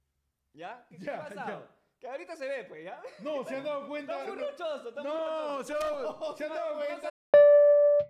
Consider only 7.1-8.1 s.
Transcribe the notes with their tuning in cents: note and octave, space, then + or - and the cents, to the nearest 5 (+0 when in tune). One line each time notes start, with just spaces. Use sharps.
D5 -15